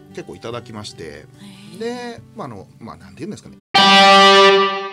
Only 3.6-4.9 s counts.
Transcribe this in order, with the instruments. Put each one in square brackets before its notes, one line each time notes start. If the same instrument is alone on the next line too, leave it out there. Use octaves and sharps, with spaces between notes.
[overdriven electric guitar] G4 D5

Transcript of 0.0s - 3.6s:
結構いただきまして。で、まあのまあ、なんていうんですかね。